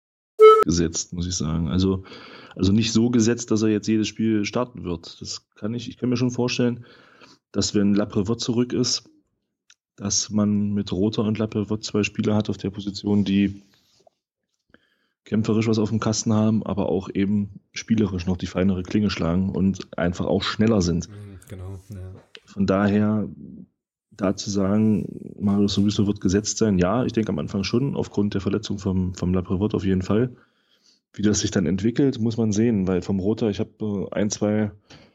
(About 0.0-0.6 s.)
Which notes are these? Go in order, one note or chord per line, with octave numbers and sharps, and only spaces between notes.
A4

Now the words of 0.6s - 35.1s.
gesetzt, muss ich sagen. Also, also nicht so gesetzt, dass er jetzt jedes Spiel starten wird. Das kann ich, ich kann mir schon vorstellen, dass wenn Laprevot zurück ist, dass man mit Roter und Lappelwort zwei Spieler hat auf der Position, die kämpferisch was auf dem Kasten haben, aber auch eben spielerisch noch die feinere Klinge schlagen und einfach auch schneller sind. Mhm, genau. Ja. Von daher, da zu sagen, Marius sowieso wird gesetzt sein, ja, ich denke am Anfang schon, aufgrund der Verletzung vom, vom Laprevot auf jeden Fall. Wie das sich dann entwickelt, muss man sehen, weil vom Roter, ich habe ein, zwei